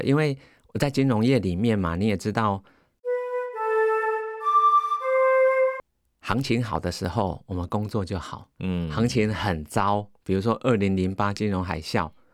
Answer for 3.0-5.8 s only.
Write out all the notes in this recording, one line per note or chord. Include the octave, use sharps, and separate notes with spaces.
B4
A4
D6
C5